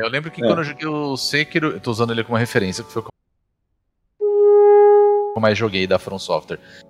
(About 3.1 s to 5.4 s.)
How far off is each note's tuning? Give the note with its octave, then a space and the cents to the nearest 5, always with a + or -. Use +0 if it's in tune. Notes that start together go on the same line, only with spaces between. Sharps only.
G#4 -15